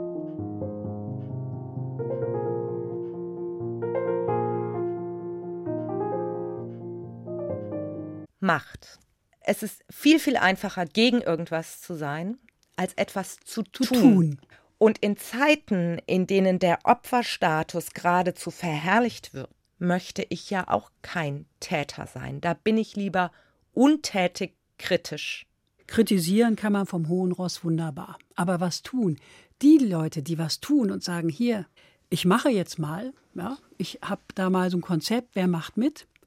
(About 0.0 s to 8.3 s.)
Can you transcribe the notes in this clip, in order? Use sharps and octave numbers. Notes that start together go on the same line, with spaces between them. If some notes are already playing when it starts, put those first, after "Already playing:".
Already playing: F3 D#5
D#3
G#2
G#2 C5
G#2
C3
C3
C3
C3
A#2 A#4
C5
A#2 A#4
G#4
F3 A#4
F3
F3
F3
F3
A#2
F3 A#4
C5
F3 A#4
A#2 G#4
F3
F3 F4
F3
F3
F3
A#2 D#4
F4
F3 G4
G#4
F3 C5
F3
A#2
F3
A#2
F3 D#5
D5
G#2 C5
D#3 D5
D#3